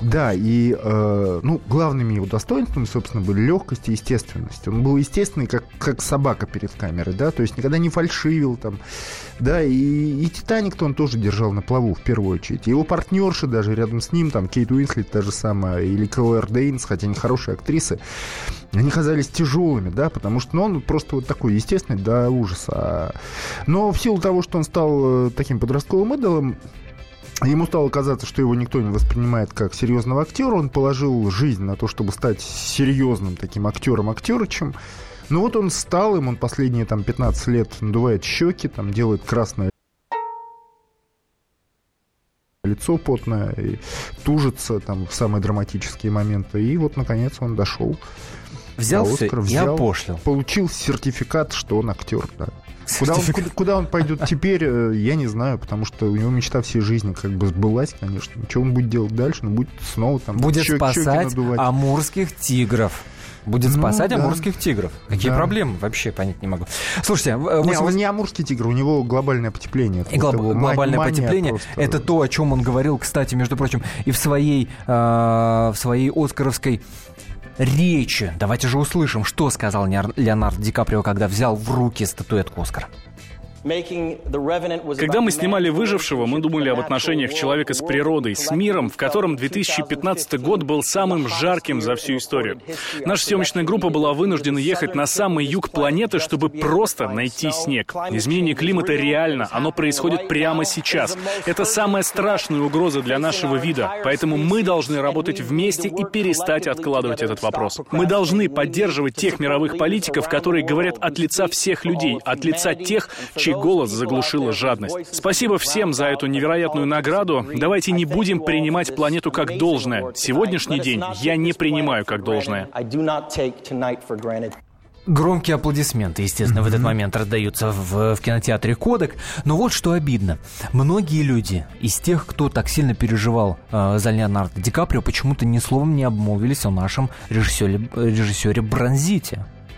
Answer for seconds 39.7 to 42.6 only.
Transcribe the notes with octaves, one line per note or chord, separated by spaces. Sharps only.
A4 A#4 A#5